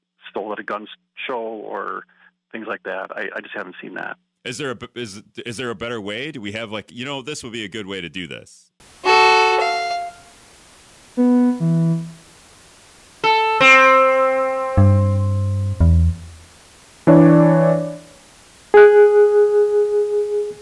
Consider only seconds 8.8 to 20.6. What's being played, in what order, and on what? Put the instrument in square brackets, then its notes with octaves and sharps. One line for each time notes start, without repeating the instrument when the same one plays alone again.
[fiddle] F#4 A4
F5
[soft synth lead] B3
E3
[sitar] A4
C4
[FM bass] G2
E2
[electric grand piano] E3 D4 C#5 D5
[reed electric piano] G#4 F#6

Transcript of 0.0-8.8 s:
stolen at a gun show or things like that. I, I just haven't seen that. Is there a is is there a better way? Do we have like you know this would be a good way to do this?